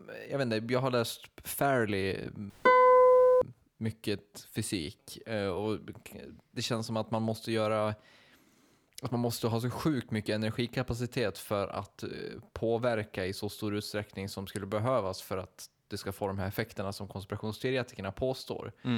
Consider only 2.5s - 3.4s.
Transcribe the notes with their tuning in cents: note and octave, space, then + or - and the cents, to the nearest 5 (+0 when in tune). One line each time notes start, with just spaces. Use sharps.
B4 +40